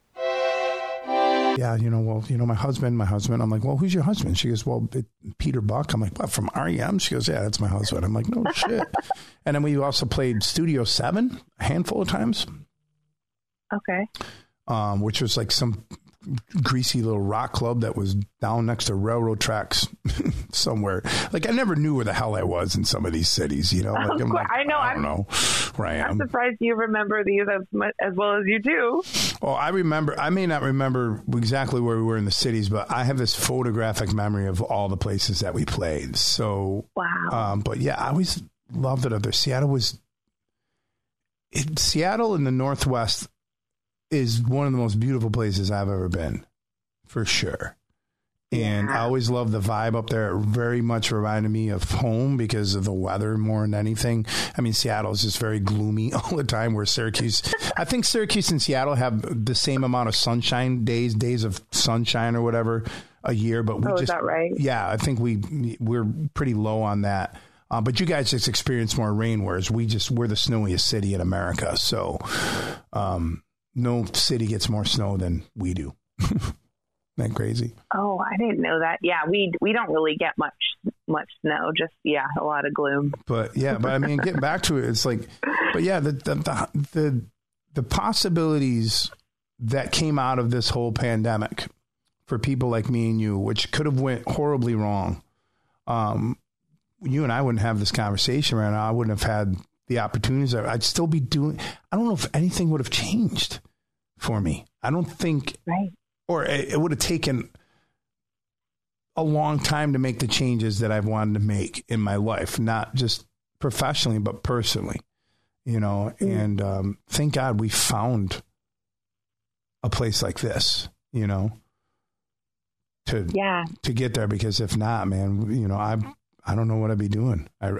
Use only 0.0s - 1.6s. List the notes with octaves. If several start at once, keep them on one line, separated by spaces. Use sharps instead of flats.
F#4 C5 E5 G5
C4 E4 G4 D5 G5